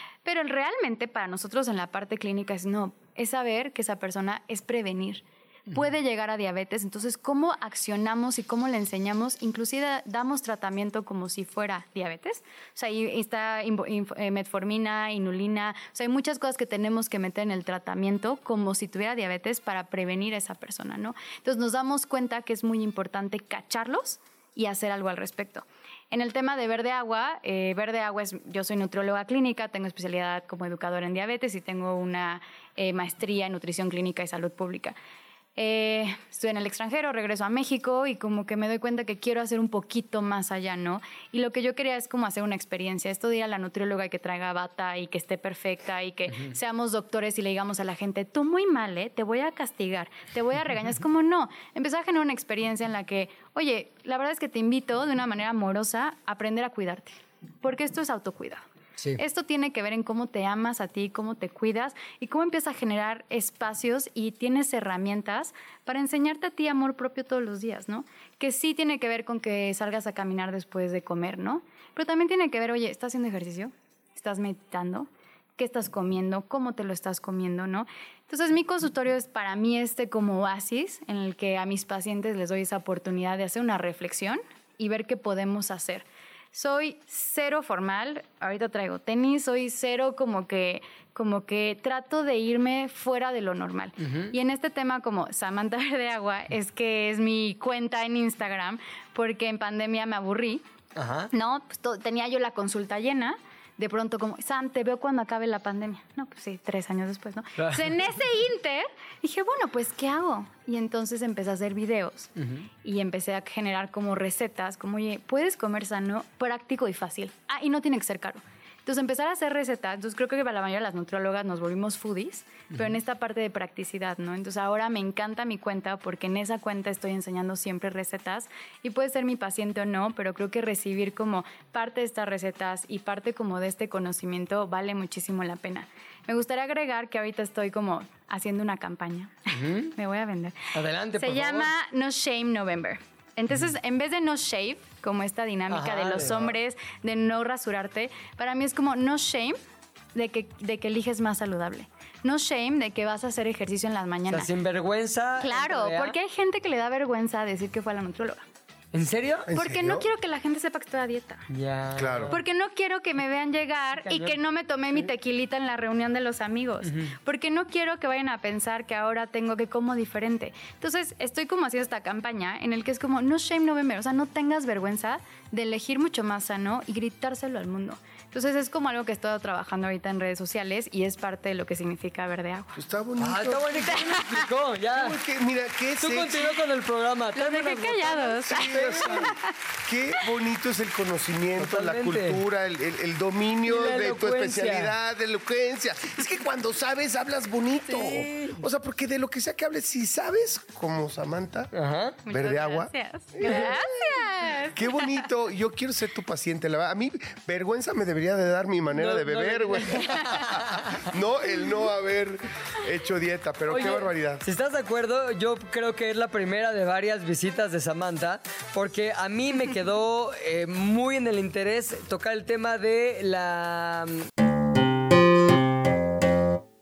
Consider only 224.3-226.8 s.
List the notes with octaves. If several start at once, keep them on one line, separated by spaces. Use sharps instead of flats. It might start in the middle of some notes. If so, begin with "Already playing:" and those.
D2
C3
F3
C3
F2
F2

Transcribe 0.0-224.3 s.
Pero realmente para nosotros en la parte clínica es no, es saber que esa persona es prevenir puede llegar a diabetes. Entonces, ¿cómo accionamos y cómo le enseñamos? Inclusive damos tratamiento como si fuera diabetes. O sea, ahí está eh, metformina, inulina. O sea, hay muchas cosas que tenemos que meter en el tratamiento como si tuviera diabetes para prevenir a esa persona, ¿no? Entonces, nos damos cuenta que es muy importante cacharlos y hacer algo al respecto. En el tema de Verde Agua, eh, Verde Agua es, yo soy nutrióloga clínica, tengo especialidad como educadora en diabetes y tengo una eh, maestría en nutrición clínica y salud pública. Eh, estoy en el extranjero, regreso a México y como que me doy cuenta que quiero hacer un poquito más allá, ¿no? Y lo que yo quería es como hacer una experiencia, esto de ir a la nutrióloga y que traiga bata y que esté perfecta y que seamos doctores y le digamos a la gente, tú muy mal, ¿eh? Te voy a castigar, te voy a regañar. Es como no, empezar a generar una experiencia en la que, oye, la verdad es que te invito de una manera amorosa a aprender a cuidarte, porque esto es autocuidado. Esto tiene que ver en cómo te amas a ti, cómo te cuidas y cómo empiezas a generar espacios y tienes herramientas para enseñarte a ti amor propio todos los días, ¿no? Que sí tiene que ver con que salgas a caminar después de comer, ¿no? Pero también tiene que ver, oye, ¿estás haciendo ejercicio? ¿Estás meditando? ¿Qué estás comiendo? ¿Cómo te lo estás comiendo? ¿No? Entonces, mi consultorio es para mí este como oasis en el que a mis pacientes les doy esa oportunidad de hacer una reflexión y ver qué podemos hacer. Soy cero formal, ahorita traigo tenis, soy cero como que, como que trato de irme fuera de lo normal. Y en este tema como Samantha Verde Agua es que es mi cuenta en Instagram porque en pandemia me aburrí. Ajá. No, pues tenía yo la consulta llena. De pronto, como, Sam, te veo cuando acabe la pandemia. No, pues sí, tres años después, ¿no? Entonces, en ese inter, dije, bueno, pues, ¿qué hago? Y entonces empecé a hacer videos y empecé a generar como recetas, como, oye, puedes comer sano, práctico y fácil. Ah, y no tiene que ser caro. Entonces, empezar a hacer recetas, entonces creo que para la mayoría de las nutriólogas nos volvimos foodies, pero en esta parte de practicidad, ¿no? Entonces, ahora me encanta mi cuenta porque en esa cuenta estoy enseñando siempre recetas y puede ser mi paciente o no, pero creo que recibir como parte de estas recetas y parte como de este conocimiento vale muchísimo la pena. Me gustaría agregar que ahorita estoy como haciendo una campaña. me voy a vender. Adelante, Se por favor. llama No Shame November. Entonces, en vez de no shave, como esta dinámica Ajá, de los hombres de no rasurarte, para mí es como no shame, de que, de que eliges más saludable. No shame de que vas a hacer ejercicio en las O mañanas. sea, sin vergüenza. Claro, porque hay gente que le da vergüenza decir que fue a la nutrióloga. ¿En serio? ¿En Porque serio? no quiero que la gente sepa que estoy a dieta. Ya. Claro. Porque no quiero que me vean llegar y que no me tomé mi tequilita en la reunión de los amigos. Porque no quiero que vayan a pensar que ahora tengo que como diferente. Entonces, estoy como haciendo esta campaña en el que es como, no shame November. O sea, no tengas vergüenza de elegir mucho más sano y gritárselo al mundo. Entonces, es como algo que he estado trabajando ahorita en redes sociales y es parte de lo que significa verde agua. Pues Está bonito. Ah, está bueno. ¿Quién me explicó? Ya. Qué- mira, qué Tú continúa con el programa. Los dejé callados. Sí, o sea, qué bonito es el conocimiento, Totalmente. la cultura, el, el- el dominio de tu especialidad, de elocuencia. Es que cuando sabes, hablas bonito. O sea, porque de lo que sea que hables, si sabes, como Samantha, Ajá. verde Muchas agua. Gracias. Gracias. Qué bonito. Yo quiero ser tu paciente. La verdad, a mí vergüenza me debería de dar mi manera No, de no beber, güey. No, el no haber hecho dieta, pero qué barbaridad. Si estás de acuerdo, yo creo que es la primera de varias visitas de Samantha, porque a mí me quedó eh, muy en el interés tocar el tema de la.